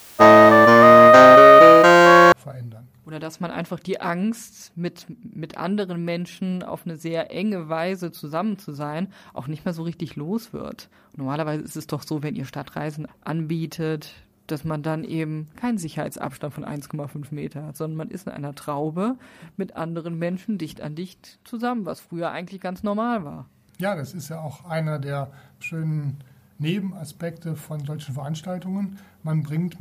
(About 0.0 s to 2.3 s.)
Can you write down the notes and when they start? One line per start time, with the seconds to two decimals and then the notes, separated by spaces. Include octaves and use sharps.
0.20 A2 D#5
0.51 D5
0.66 A#2
0.82 D#5
1.13 C3
1.37 C#3
1.60 E3
1.84 F3
2.06 C#5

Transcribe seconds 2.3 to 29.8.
verändern. Oder dass man einfach die Angst, mit, mit anderen Menschen auf eine sehr enge Weise zusammen zu sein, auch nicht mehr so richtig los wird. Normalerweise ist es doch so, wenn ihr Stadtreisen anbietet, dass man dann eben keinen Sicherheitsabstand von 1,5 Meter hat, sondern man ist in einer Traube mit anderen Menschen dicht an dicht zusammen, was früher eigentlich ganz normal war. Ja, das ist ja auch einer der schönen Nebenaspekte von solchen Veranstaltungen. Man bringt